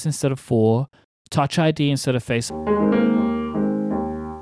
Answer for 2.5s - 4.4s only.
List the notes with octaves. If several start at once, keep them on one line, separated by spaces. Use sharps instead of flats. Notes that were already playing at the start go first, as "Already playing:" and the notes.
Already playing: D#2
G#3
D#3 G#3 C4
A#3
D#2
D#3 G#3 C4
D#2